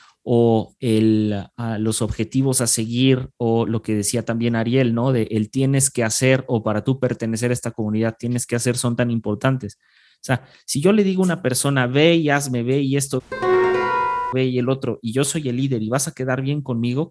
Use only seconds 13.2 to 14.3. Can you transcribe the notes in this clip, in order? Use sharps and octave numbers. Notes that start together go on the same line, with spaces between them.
C5
F#4
A#4
F5
B4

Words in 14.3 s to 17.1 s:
ve y el otro, y yo soy el líder y vas a quedar bien conmigo,